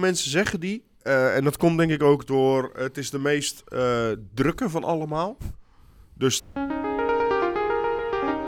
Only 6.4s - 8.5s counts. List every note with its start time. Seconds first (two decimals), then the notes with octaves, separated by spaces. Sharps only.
6.56 C#4
6.70 D#4
6.84 G#4
6.99 A#4
7.09 A#4
7.20 A#4
7.31 G4
7.42 F4
7.56 G#4
7.70 A#4
7.84 A#4
7.99 A#4
8.13 G4
8.22 C#4
8.28 D#4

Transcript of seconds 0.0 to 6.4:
mensen zeggen die. En dat komt denk ik ook door, het is de meest drukke van allemaal. Dus